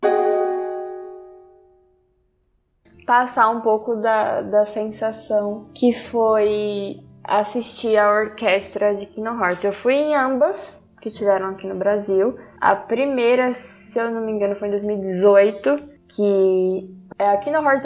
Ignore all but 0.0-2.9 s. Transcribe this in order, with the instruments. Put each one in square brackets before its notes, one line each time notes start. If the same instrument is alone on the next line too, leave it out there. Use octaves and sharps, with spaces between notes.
[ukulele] F#4 G#4 D#5 G5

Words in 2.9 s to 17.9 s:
Passar um pouco da, da sensação que foi assistir a orquestra de Kingdom Hearts. Eu fui em ambas que tiveram aqui no Brasil. A primeira, se eu não me engano, foi em 2018, que é a Kingdom Hearts